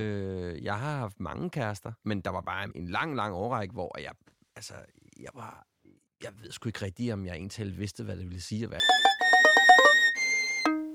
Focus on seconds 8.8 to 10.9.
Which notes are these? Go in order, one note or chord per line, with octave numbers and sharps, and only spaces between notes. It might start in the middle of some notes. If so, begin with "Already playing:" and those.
Already playing: A6
F#5
G5
F#5 A#6
F#5
D#5
G5
F#5
C5
D5
C7
D#4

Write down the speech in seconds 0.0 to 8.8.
Øh, jeg har haft mange kærester, men der var bare en lang, lang årrække, hvor jeg, altså, jeg var... Jeg ved sgu ikke rigtigt, om jeg egentlig vidste, hvad det ville sige at være